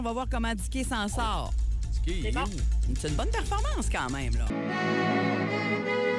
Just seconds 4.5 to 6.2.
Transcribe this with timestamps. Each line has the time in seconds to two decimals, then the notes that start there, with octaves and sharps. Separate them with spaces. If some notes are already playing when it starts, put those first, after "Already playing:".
Already playing: A2 E3 G#3 C#4
4.71 F#4
5.46 G#4
5.83 A2 F#3 B3 D4 G#4 B4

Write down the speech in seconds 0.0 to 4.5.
On va voir comment Dicky s'en sort. Dicky, il est bon. C'est une bonne performance quand même, là.